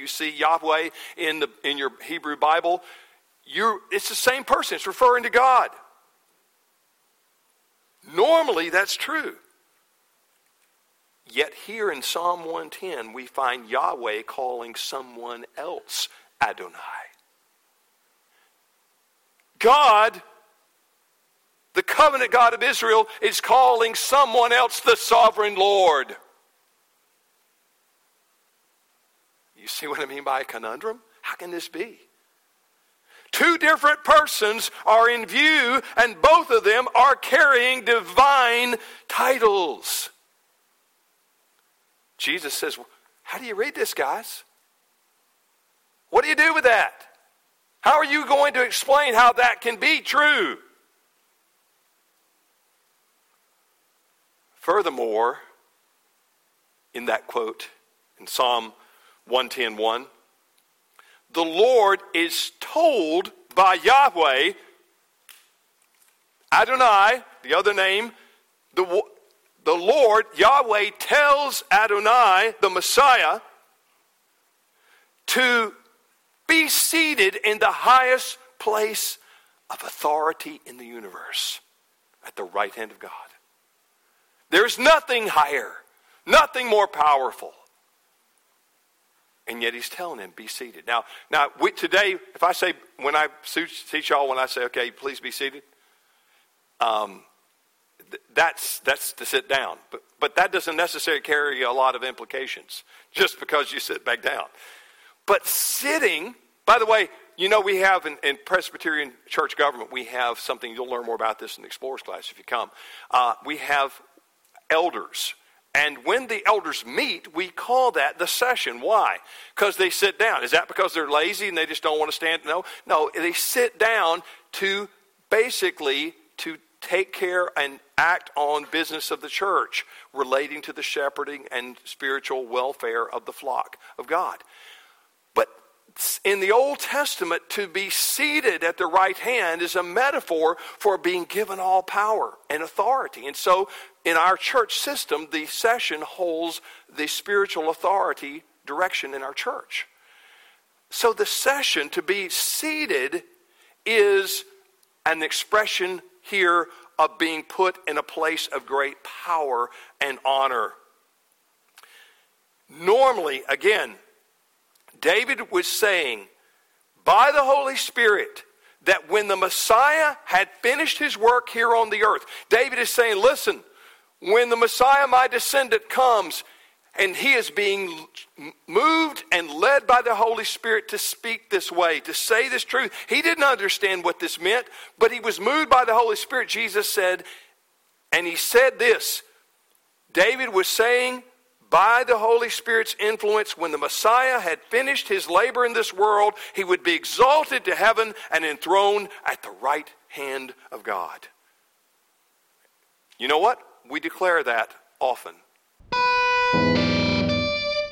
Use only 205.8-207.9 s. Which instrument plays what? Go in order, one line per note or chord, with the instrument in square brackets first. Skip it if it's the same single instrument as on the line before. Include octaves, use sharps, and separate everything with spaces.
[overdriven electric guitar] B4
[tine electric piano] E2 G#2
[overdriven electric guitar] F#3 D5
D5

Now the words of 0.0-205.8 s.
you see Yahweh in, the, in your Hebrew Bible, you it's the same person. It's referring to God. Normally, that's true. Yet here in Psalm 110, we find Yahweh calling someone else Adonai. God the covenant God of Israel is calling someone else the sovereign Lord. You see what I mean by a conundrum? How can this be? Two different persons are in view, and both of them are carrying divine titles. Jesus says, How do you read this, guys? What do you do with that? How are you going to explain how that can be true? Furthermore, in that quote in Psalm 110:1, the Lord is told by Yahweh, Adonai, the other name, the, the Lord, Yahweh tells Adonai, the Messiah, to be seated in the highest place of authority in the universe at the right hand of God. There's nothing higher, nothing more powerful. And yet he's telling him, be seated. Now, now today, if I say, when I teach y'all, when I say, okay, please be seated, um, th- that's, that's to sit down. But, but that doesn't necessarily carry a lot of implications just because you sit back down. But sitting, by the way, you know, we have in, in, Presbyterian church government, we have something, you'll learn more about this in the Explorers class if you come. Uh, we have elders. And when the elders meet, we call that the session. Why? Because they sit down. Is that because they're lazy and they just don't want to stand? No. No, they sit down to basically to take care and act on business of the church relating to the shepherding and spiritual welfare of the flock of God. But in the Old Testament, to be seated at the right hand is a metaphor for being given all power and authority. And so in our church system, the session holds the spiritual authority direction in our church. So the session, to be seated, is an expression here of being put in a place of great power and honor. Normally, again, David was saying by the Holy Spirit that when the Messiah had finished his work here on the earth, David is saying, listen, when the Messiah, my descendant, comes and he is being moved and led by the Holy Spirit to speak this way, to say this truth. He didn't understand what this meant, but he was moved by the Holy Spirit, Jesus said, and he said this David was saying, by the Holy Spirit's influence, when the Messiah had finished his labor in this world, he would be exalted to heaven and enthroned at the right hand of God. You know what? We declare that often